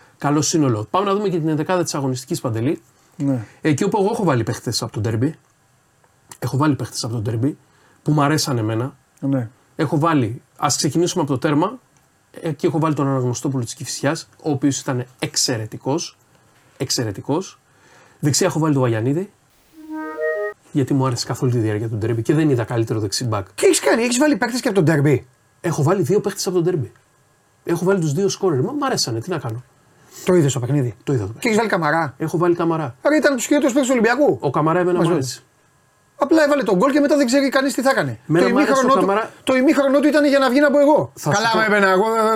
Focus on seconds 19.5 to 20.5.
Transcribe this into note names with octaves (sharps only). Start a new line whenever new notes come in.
D#4
D#4
A#4
D#5
G#4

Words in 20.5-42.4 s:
γιατί μου άρεσε καθόλου τη διάρκεια του ντερμπι και δεν είδα καλύτερο δεξί μπακ. Τι έχεις κάνει, έχεις βάλει παίκτες και από τον ντερμπι. Έχω βάλει δύο παίκτες από τον ντερμπι. Έχω βάλει τους δύο σκόρερ. Μα μου αρέσανε, τι να κάνω. Το είδες στο παιχνίδι. Το είδα το παιχνίδι. Και έχεις βάλει καμαρά. Έχω βάλει καμαρά. Άρα ήταν τους χειρότερους παίκτες του Ολυμπιακού. Ο καμαρά εμένα μου άρεσε. Απλά έβαλε τον γκολ και μετά δεν ξέρει κανείς τι θα έκανε. το ημίχρονο, του, καμάρα... το ημίχρονο του ήταν για να βγει να πω εγώ. Θα Καλά με έπαιρνα εγώ,